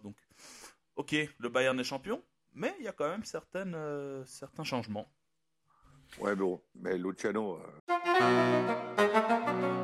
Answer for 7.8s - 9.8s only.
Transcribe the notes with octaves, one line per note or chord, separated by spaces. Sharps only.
F4
F4
F#4
B2 F#3 F4
E4
D#4
A#3
G#3
A3
A#3
B2 F#3 D4
C#4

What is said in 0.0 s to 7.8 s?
Donc, ok, le Bayern est champion, mais il y a quand même certaines, certains changements. Ouais, bon, mais Luciano,